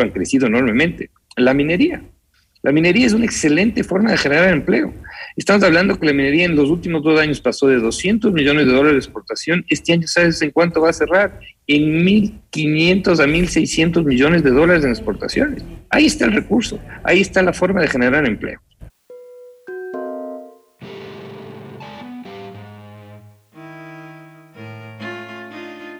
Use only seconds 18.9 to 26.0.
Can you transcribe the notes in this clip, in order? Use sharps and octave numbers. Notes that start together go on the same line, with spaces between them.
B4
F#4 G6
C4 A4 A#4 D#5 F5 C6
A2 C#3 G#3 D#4 G4 A4
G#3 D5 G#5 A5
B3
G3 G4 F5
G#2
D#3 E4
A2 A#4
A3 C#4 F4
D4 D#4 F4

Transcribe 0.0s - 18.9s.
han crecido enormemente. La minería. La minería es una excelente forma de generar empleo. Estamos hablando que la minería en los últimos dos años pasó de 200 millones de dólares de exportación. Este año, ¿sabes en cuánto va a cerrar? En 1.500 a 1.600 millones de dólares en exportaciones. Ahí está el recurso. Ahí está la forma de generar empleo.